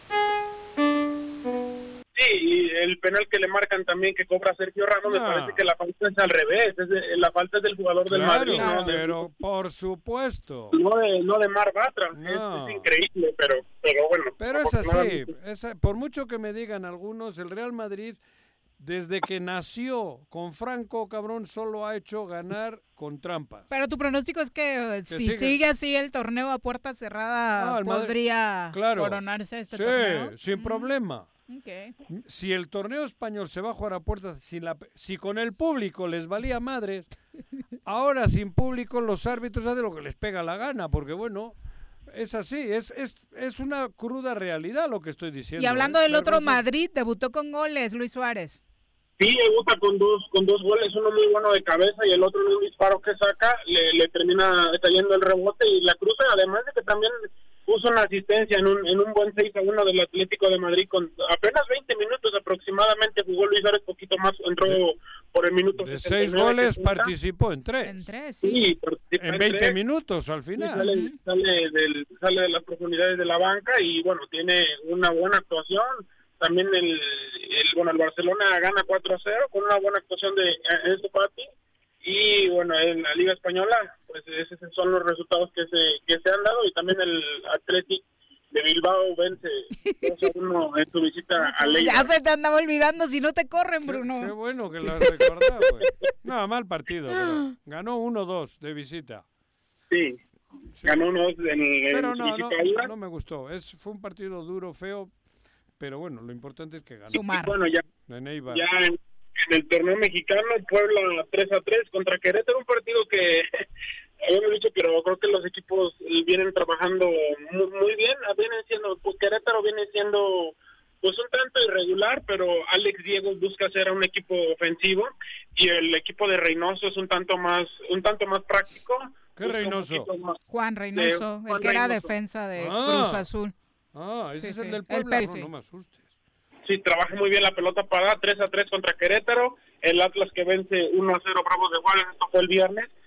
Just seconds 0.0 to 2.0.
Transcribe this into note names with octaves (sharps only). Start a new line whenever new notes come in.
G#4
D4
B3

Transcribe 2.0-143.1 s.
sí, y el penal que le marcan también que cobra Sergio Ramos, me Ah. parece que la falta es al revés, es de- la falta es del jugador del Madrid, no de, pero por supuesto. no de, no de Mar Batra. Es- No. Es, increíble, pero, pero bueno. Pero es así, es- por mucho que me digan algunos, el Real Madrid, desde que nació con Franco, cabrón, solo ha hecho ganar con trampas. Pero tu pronóstico es que, eh, Que si sigue así el torneo a puerta cerrada, Madrid- podría Claro. coronarse este sí, torneo. sin problema. Si el torneo español se va a jugar a puertas, sin la, si con el público les valía madres, ahora sin público los árbitros hacen lo que les pega la gana, porque bueno, es así, es, es, es una cruda realidad lo que estoy diciendo. Y hablando ¿eh? del otro. Madrid, debutó con goles, Luis Suárez. Sí, debuta con dos, con dos goles, uno muy bueno de cabeza y el otro en un disparo que saca, le, le termina cayendo el rebote y la cruza, además de que también puso una asistencia en un, en un buen 6 a 1 del Atlético de Madrid con apenas 20 minutos aproximadamente, jugó Luis Suárez poquito más, entró por el minuto De 69, seis goles 70. participó en tres. En tres, Sí, participa En en 20 tres. minutos al Sí, final. sale, sale, del, sale de las profundidades de la banca y bueno, tiene una buena actuación. También el, el bueno el Barcelona gana 4 a 0 con una buena actuación de Enzo Fati y bueno en la Liga Española pues esos son los resultados que se que se han dado y también el Athletic de Bilbao vence 2 a 1 en su visita a Leibar. Ya se te andaba olvidando si no te corren, Bruno. Qué bueno que lo has recordado, güey. No, mal partido, pero ganó 1-2 de visita. Sí, ganó uno en, en Pero no, no, visita Eibar. no me gustó. Es, fue un partido duro, feo, pero bueno, lo importante es que ganó. Y bueno, ya En Eibar. ya en, en el torneo mexicano, Puebla 3 a 3 contra Querétaro, un partido que habíamos dicho, pero creo que los equipos vienen trabajando muy, muy bien, vienen siendo, pues Querétaro viene siendo pues un tanto irregular, pero Alex Diego busca ser un equipo ofensivo y el equipo de Reynoso es un tanto más un tanto más práctico. ¿Qué Reynoso? más- Juan Reynoso, el Juan que era defensa de Ah. Cruz Azul. Ah, ese Sí, es sí. el del El Puebla. Pep, no, me asustes. Sí, trabaja muy bien la pelota parada, 3 a 3 contra Querétaro. El Atlas que vence 1 a 0 Bravos de Juárez, esto fue el viernes.